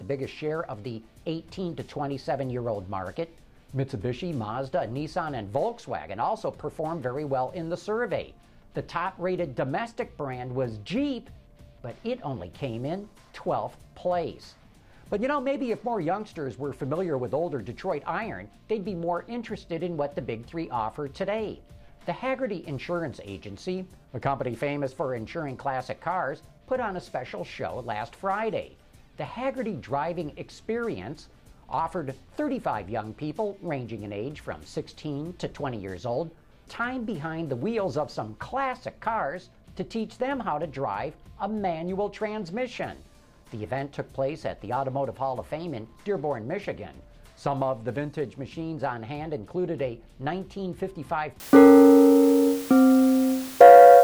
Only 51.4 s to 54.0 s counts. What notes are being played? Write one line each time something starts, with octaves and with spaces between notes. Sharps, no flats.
C#4 A4 A#4
C4
B4 C#5 F5